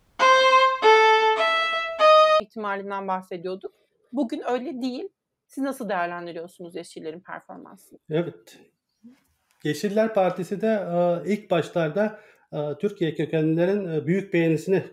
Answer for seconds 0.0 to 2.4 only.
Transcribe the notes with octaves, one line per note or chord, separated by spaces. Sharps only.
C5
A4
E5
D#5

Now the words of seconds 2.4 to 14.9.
ihtimalinden bahsediyorduk. Bugün öyle değil. Siz nasıl değerlendiriyorsunuz Yeşillerin performansını? Evet. Yeşiller Partisi de e, ilk başlarda Türkiye kökenlilerin büyük beğenisini